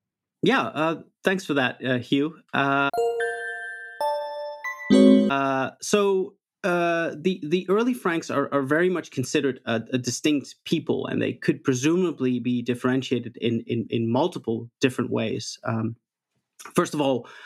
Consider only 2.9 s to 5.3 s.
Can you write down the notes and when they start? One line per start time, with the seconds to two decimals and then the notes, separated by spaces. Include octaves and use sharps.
2.94 A#4 F5
3.20 G6 A6
4.01 D5 A5
4.64 C6 B6
4.90 G#3 C4 F#4 B4 C#5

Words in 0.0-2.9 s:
Yeah, thanks for that, Hugh.